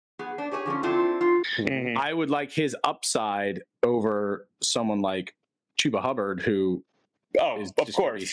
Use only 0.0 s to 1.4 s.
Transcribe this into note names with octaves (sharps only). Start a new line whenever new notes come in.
B3 G#4
D4
G4 G#4 C#5 D#5 G#5
D3 F3 A#3 C#4
C4 D4 E4 F4 A4
F4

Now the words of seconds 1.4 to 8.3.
Mhm. I would like his upside over someone like Chuba Hubbard, who Oh, is of just course.